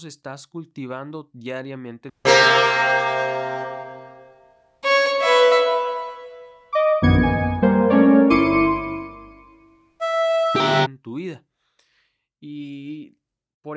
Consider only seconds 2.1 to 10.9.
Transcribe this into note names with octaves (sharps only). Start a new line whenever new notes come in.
C3 A#3 A#4
C#5
B4 E5
D#5 D6
A#1 F#2 D#3 B3 G#6 C#7
G#5
G3 A#3 A#4 C5
A3 C#4 A#4 C#5 D5
G1 E4 C6 D6 C#7 D#7
E5
G4 A#5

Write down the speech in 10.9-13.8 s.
en tu vida. Y por